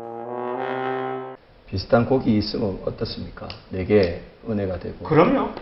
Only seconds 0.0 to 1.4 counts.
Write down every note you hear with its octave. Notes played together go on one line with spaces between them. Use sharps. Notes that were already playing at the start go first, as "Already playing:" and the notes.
Already playing: A#2
B2
C3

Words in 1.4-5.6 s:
비슷한 곡이 있으면 어떻습니까? 내게 은혜가 되고 그럼요.